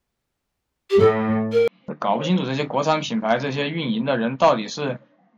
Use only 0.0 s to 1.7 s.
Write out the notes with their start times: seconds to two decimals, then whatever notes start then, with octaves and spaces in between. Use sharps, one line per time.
0.91 G4
0.99 A2 A4
1.53 A#4